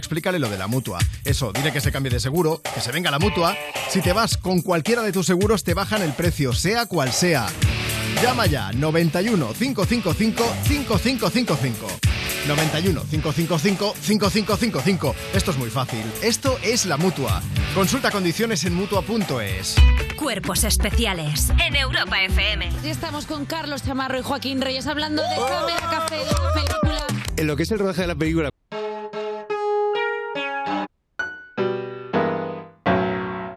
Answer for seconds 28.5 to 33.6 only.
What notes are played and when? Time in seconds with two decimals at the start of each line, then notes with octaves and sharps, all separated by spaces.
28.72 G#3
29.13 G#3
29.50 G#4
29.95 A#4
30.35 C#4
30.66 F#2
31.19 F#6
31.58 B2 G3
32.13 G2 E3 G#3 A#3 B3
32.86 B1 F#2 A2 F#3